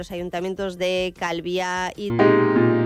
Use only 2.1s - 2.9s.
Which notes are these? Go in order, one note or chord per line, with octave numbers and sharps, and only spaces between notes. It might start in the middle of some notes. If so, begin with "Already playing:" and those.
Already playing: A#2
G#3 D#4 G4
A#2